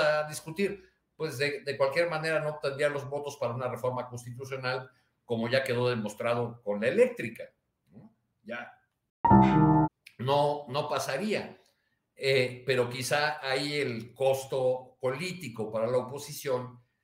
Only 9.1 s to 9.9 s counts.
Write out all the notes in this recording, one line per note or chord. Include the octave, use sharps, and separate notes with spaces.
A#5
C2 A5
D#3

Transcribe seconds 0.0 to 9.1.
a discutir, pues de, cualquier manera no tendrían los votos para una reforma constitucional, como ya quedó demostrado con la eléctrica. Ya